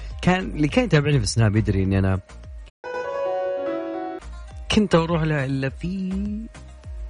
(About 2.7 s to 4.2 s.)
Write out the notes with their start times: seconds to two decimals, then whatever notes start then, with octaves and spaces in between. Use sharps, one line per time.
2.84 B4
2.94 B4
3.04 C#5
3.14 C#5
3.25 F#4
3.57 C#4
3.66 E4
3.94 F#4